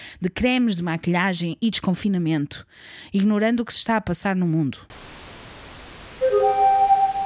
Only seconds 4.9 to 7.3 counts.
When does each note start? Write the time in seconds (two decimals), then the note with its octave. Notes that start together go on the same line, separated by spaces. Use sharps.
6.21 C5
6.31 G#4
6.42 G5